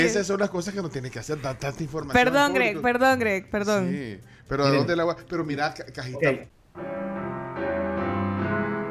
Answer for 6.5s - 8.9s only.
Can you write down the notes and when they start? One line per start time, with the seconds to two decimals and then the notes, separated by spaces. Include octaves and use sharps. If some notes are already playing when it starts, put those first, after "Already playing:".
6.75 F2 E3 G3 C#4
7.16 F2 C3 F3
7.56 E2 E3 G3 C#4 G4
7.97 G2 F3 C4
8.37 C3 E3 G#3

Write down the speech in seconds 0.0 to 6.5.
Esas son las cosas que no tiene que hacer, dar tanta información. Perdón, Greg, perdón, Greg, perdón. Sí, pero ¿a dónde la Pero mira, cajita.